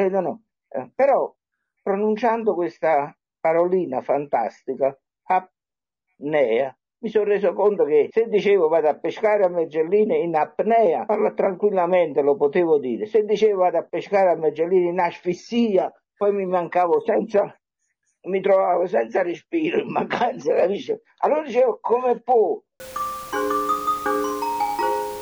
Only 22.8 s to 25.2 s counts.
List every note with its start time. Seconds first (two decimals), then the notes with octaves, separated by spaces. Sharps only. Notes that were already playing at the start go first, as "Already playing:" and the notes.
Already playing: C5
22.96 D6
23.33 D4 G#4 C5 C6
23.50 D6
23.69 D#6
23.87 D#6
24.06 D4 G#4 C5 D6
24.24 C6
24.42 A#5
24.60 G#5
24.79 F4 G#4 C5 A#5